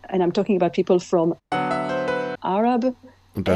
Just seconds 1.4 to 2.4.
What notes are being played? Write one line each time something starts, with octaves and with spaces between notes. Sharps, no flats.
D3 F#3 B3 F#5
E5
C5
B4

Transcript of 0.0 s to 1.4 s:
and I'm talking about people from